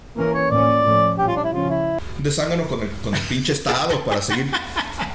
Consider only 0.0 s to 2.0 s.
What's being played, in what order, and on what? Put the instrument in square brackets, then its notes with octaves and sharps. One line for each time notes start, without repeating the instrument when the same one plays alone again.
[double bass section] E3 A#3 C#4 [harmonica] A#4
[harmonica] C#5
[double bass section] A2 F3 A#3 C#4 [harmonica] D5
[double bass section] A2 F3 A3 C#4
[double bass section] A#2 G3 C#4 [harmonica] G4
[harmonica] F4
D4
E4
[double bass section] C#3 F3 C#4 [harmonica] F4
[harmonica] E4